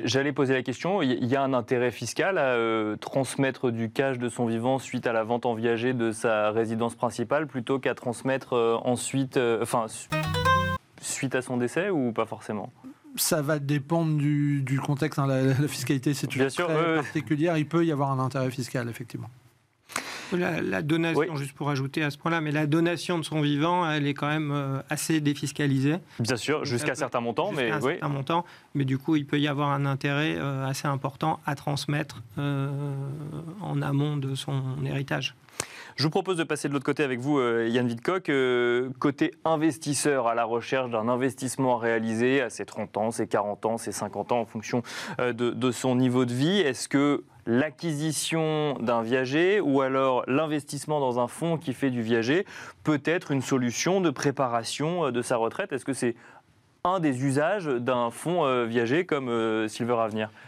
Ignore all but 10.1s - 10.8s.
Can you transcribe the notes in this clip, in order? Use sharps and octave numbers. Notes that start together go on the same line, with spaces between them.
D#3 D#4
F#4
F#2
B4
F#2 C5
F#3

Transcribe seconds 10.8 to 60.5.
suite à son décès ou pas forcément? Ça va dépendre du, contexte. Hein. La, fiscalité, c'est toujours très particulière. Il peut y avoir un intérêt fiscal, effectivement. La, donation, juste pour ajouter à ce point-là, mais la donation de son vivant, elle est quand même euh, assez défiscalisée. Bien sûr, jusqu'à certains montants, mais un certain montant, mais du coup, il peut y avoir un intérêt euh, assez important à transmettre euh, en amont de son héritage. Je vous propose de passer de l'autre côté avec vous, Yann Vidcock. côté investisseur à la recherche d'un investissement réalisé à ses 30 ans, ses 40 ans, ses 50 ans en fonction de, de son niveau de vie. Est-ce que l'acquisition d'un viager ou alors l'investissement dans un fonds qui fait du viager peut être une solution de préparation euh, de sa retraite? Est-ce que c'est un des usages d'un fonds euh, viager comme euh, Silver Avenir?